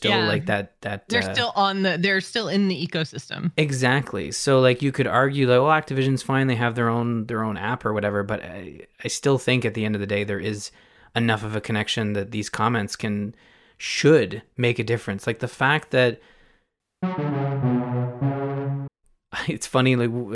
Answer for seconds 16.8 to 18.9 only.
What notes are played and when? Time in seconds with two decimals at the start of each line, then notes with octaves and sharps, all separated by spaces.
17.02 F#3
17.18 D3
17.32 C#3
17.62 B2
18.21 C#3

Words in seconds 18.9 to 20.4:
it's funny like